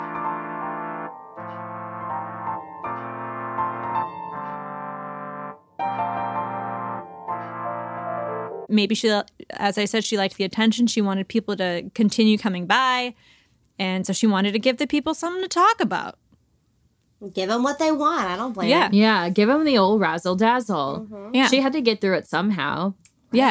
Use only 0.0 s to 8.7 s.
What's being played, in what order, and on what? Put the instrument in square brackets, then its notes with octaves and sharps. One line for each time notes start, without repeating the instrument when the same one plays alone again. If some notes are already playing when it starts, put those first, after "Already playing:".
Already playing: [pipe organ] E3 A3 D4 F4 [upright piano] A#5 D6
[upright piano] D6
A5 C6
G5 A#5
[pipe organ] A2 F3 A3
[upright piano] C6
G5 A#5
A5 C6
[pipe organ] A#2 A3 C4 F4 [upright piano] A#5 D6
[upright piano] A5 C6
A#5
A5 C6
[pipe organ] D3 G3 C4
[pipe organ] A#2 G3 C4 [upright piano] G5 A#5
[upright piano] F5 A5
G5 A#5
A5 C6
[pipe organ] A#2 F3 A#3 E4 [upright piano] A5 C6
[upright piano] D5 F5
F5
E5
D5
A4 C5
G4 A#4